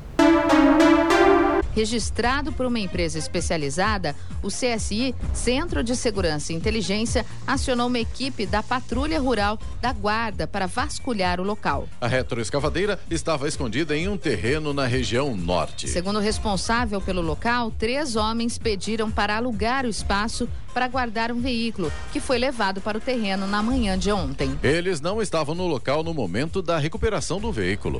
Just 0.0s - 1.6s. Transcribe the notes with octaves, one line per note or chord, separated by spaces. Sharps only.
D4 E4
C#4 D#4
D4 E4
F4 G4